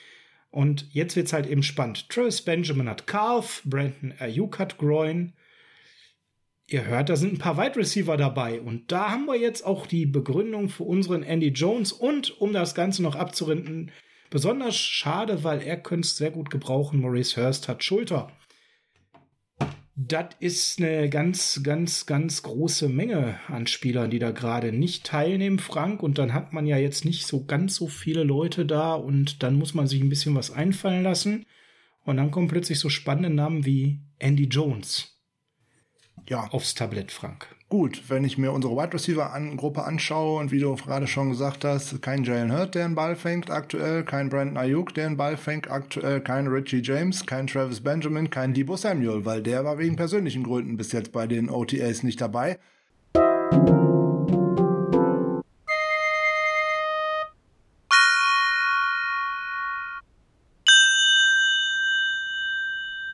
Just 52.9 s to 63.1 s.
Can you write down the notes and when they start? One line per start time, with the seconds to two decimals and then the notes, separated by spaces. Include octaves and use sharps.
53.15 E4 F#4 C5 D#5 E5
53.52 D3 E3 F3 C4 C#4
53.67 D#3 F3 F4 A#4
54.28 F#3 F4
54.57 F3 G4
54.92 C4 C#4 F4 A4 B4
55.68 D#5 C7
57.91 C#6 F6 F#6 A#6 D#7
60.67 G6 F#7